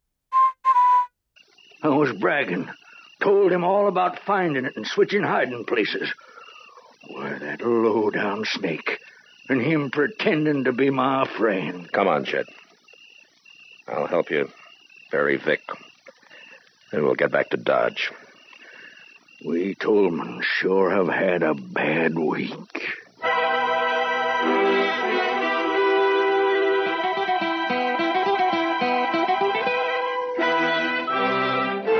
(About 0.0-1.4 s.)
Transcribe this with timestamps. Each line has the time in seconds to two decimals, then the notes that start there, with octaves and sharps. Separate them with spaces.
0.33 C6
0.65 C6
0.74 B5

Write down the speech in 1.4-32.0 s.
I was bragging. Told him all about finding it and switching hiding places. Why, that low-down snake. And him pretending to be my friend. Come on, Jed. I'll help you bury Vic. And we'll get back to Dodge. We Tolman sure have had a bad week.